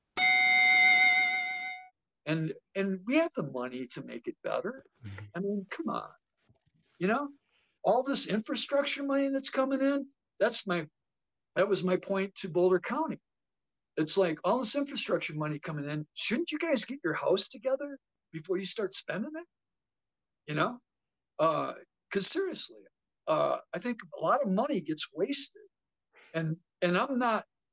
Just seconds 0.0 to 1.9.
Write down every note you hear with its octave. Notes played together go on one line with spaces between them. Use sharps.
F#5 C7